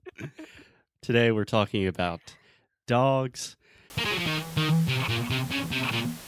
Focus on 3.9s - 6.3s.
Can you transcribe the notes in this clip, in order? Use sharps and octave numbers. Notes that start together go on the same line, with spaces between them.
A#3
G#3
F#3
F3
D#3
D#3
C3
A#2
C3
C#3
C3
A#2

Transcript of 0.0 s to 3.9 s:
Today we're talking about dogs.